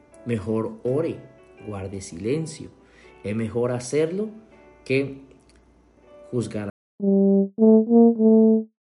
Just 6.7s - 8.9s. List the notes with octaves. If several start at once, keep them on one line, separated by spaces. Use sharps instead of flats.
G3
A3
A#3
A3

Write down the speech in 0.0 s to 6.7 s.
mejor ore, guarde silencio. Es mejor hacerlo que juzgar